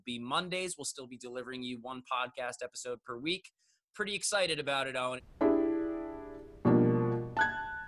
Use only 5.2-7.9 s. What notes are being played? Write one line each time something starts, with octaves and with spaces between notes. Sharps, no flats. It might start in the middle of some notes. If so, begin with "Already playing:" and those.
D4 E4 G4 G#4
B2 F3 G3 A#3 D4
A5 F#6 G#6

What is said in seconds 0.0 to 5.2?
be Mondays. We'll still be delivering you one podcast episode per week. Pretty excited about it, Owen.